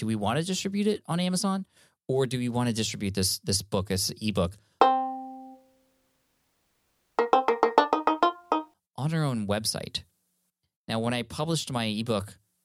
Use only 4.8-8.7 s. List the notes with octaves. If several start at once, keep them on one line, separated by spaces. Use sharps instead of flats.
C4
A#3
C4
A#3
A#3
D4
D#4
D#4
F4
D#4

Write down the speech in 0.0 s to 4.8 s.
Do we want to distribute it on Amazon or do we want to distribute this this book, this ebook